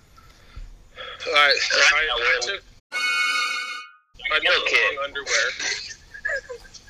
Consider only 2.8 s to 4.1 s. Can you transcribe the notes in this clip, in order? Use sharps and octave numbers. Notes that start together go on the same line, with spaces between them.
D#6 F6 F#6 C#7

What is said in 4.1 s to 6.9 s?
I took long underwear.